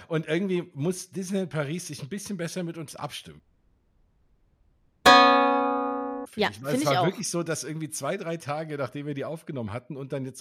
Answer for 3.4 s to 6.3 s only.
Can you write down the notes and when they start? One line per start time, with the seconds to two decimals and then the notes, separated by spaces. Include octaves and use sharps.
5.06 B3 C#4 G#5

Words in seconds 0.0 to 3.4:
Und irgendwie muss Disneyland Paris sich ein bisschen besser mit uns abstimmen.